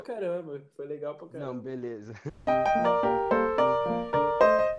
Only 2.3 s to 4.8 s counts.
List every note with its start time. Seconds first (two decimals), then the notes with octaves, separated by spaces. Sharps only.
2.47 C3 D#5 G5
2.66 D#5 G5
2.75 F3 A#3
2.84 A#4 D5
3.03 A#2 G4 A#4
3.30 G3 A#3 A4 C5
3.58 C3 A#4 D5
3.85 F3 A#3
4.13 D3 A#4 D5
4.41 A3 C5 D#5
4.59 D#5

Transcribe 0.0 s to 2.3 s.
pra caramba, foi legal pra Não, caramba. beleza.